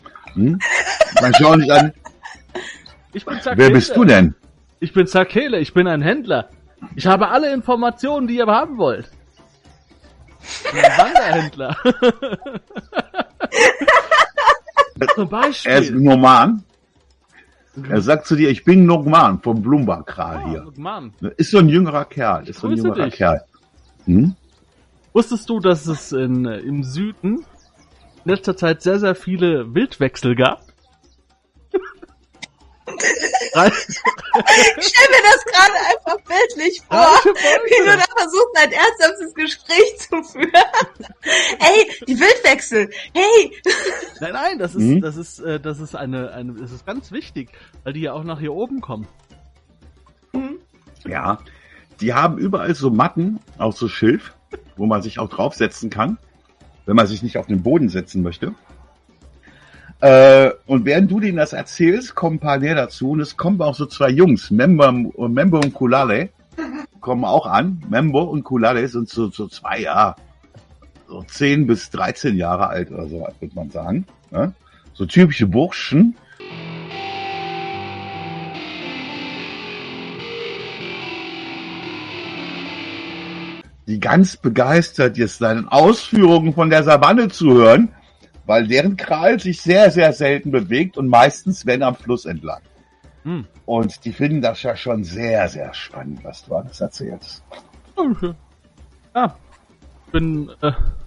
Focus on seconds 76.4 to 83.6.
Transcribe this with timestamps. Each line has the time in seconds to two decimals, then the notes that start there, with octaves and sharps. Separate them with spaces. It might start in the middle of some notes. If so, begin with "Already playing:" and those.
Already playing: F#4 G#4
76.50 E3
76.91 G2 F4 G4
77.32 E3
77.73 G2
78.13 E3
78.54 F2 D#4 F4
78.82 C4 D4
78.95 C3 F3
79.09 C4 D4
79.36 F2 F#4 G#4
79.78 C3 F3
80.18 F2 G#4 A#4
80.39 G4 A4
80.59 C3 F3 F#4 G#4
80.81 F4 G4
81.00 F2 E4 F#4
81.42 C3 F3
81.83 G#2 D#4 F4
82.10 E4 F#4
82.24 F3
82.37 C#4 D#4
82.54 F4
82.65 G#2 D4 E4
83.05 F3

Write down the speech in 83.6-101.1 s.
die ganz begeistert jetzt deinen Ausführungen von der Savanne zuhören, weil deren Kral sich sehr, sehr selten bewegt und meistens, wenn am Fluss entlang. Hm. Und die finden das ja schon sehr, sehr spannend, was du alles erzählst. Ja, bin, äh,